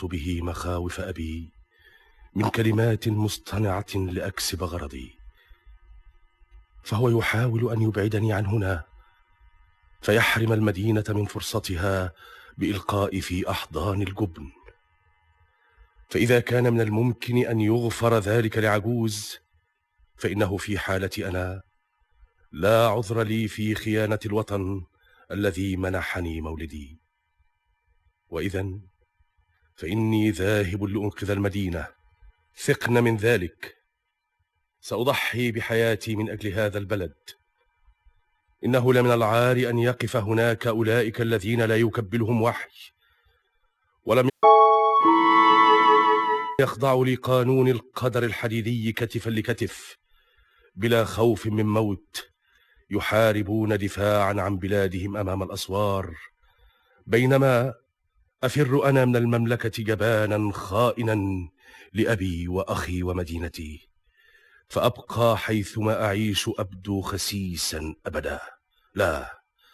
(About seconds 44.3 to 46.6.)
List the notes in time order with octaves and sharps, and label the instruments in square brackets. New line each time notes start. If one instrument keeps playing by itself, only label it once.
[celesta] A4 E5 G#5 [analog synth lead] C#6
[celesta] E4 A#5 [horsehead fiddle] A4 B5